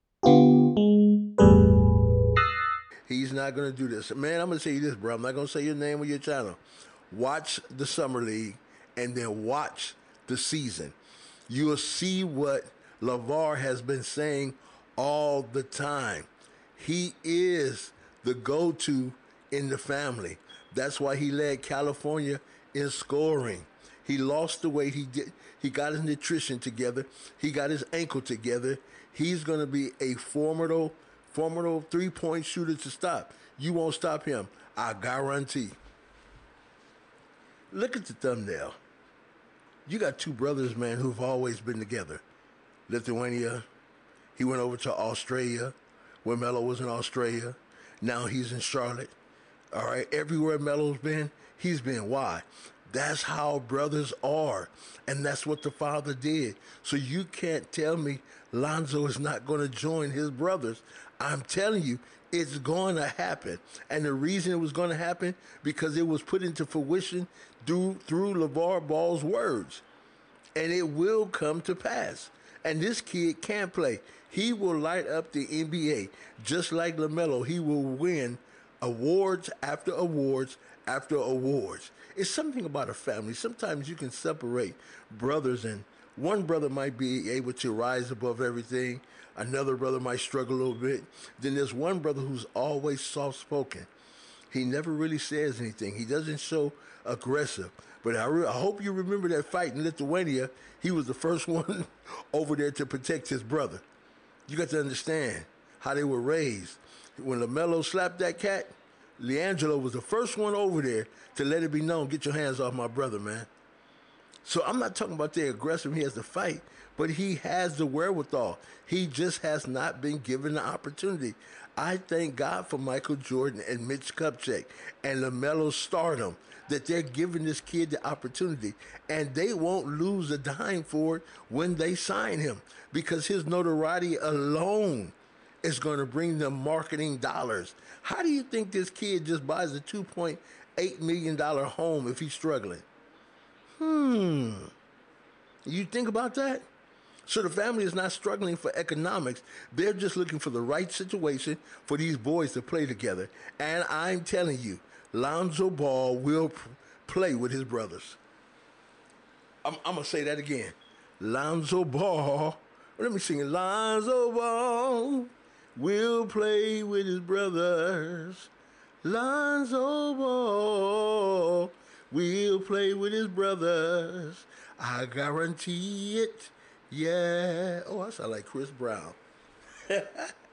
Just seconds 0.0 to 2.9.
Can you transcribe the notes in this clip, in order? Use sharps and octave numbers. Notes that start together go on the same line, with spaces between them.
D3 B3 F4 G4
G#3
G1 E2 A2 G3 G#4 B4
D#6 E6 F#6 A6 A#6 C7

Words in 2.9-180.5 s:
He's not gonna do this. Man, I'm gonna say you this, bro. I'm not gonna say your name or your channel. Watch the summer league and then watch the season. You'll see what LeVar has been saying all the time. He is the go-to in the family. That's why he led California in scoring. He lost the weight. He did. He got his nutrition together. He got his ankle together. He's going to be a formidable, formidable three-point shooter to stop. You won't stop him. I guarantee. Look at the thumbnail. You got two brothers, man, who've always been together. Lithuania. He went over to Australia, where Melo was in Australia. Now he's in Charlotte. All right, everywhere Melo's been, he's been. Why? That's how brothers are. And that's what the father did. So you can't tell me Lonzo is not going to join his brothers. I'm telling you, it's going to happen. And the reason it was going to happen, because it was put into fruition through, through LeVar Ball's words. And it will come to pass. And this kid can play. He will light up the NBA. Just like LaMelo, he will win awards after awards after awards. It's something about a family. Sometimes you can separate brothers, and one brother might be able to rise above everything, another brother might struggle a little bit. Then there's one brother who's always soft spoken. He never really says anything. He doesn't show aggressive. But I, re- I hope you remember that fight in Lithuania. He was the first one over there to protect his brother. You got to understand how they were raised when LaMelo slapped that cat, LiAngelo was the first one over there to let it be known, get your hands off my brother, man. So I'm not talking about the aggressive he has to fight, but he has the wherewithal. He just has not been given the opportunity. I thank God for Michael Jordan and Mitch Kupchak and LaMelo's stardom that they're giving this kid the opportunity and they won't lose a dime for it when they sign him because his notoriety alone is going to bring them marketing dollars. How do you think this kid just buys a $2.8 million home if he's struggling? Hmm. You think about that? So the family is not struggling for economics. They're just looking for the right situation for these boys to play together. And I'm telling you, Lonzo Ball will play with his brothers. I'm, I'm going to say that again. Lonzo Ball. Let me sing it. Lonzo Ball will play with his brothers. Lonzo Ball will play with his brothers. I guarantee it. Yeah. Oh, I sound like Chris Brown.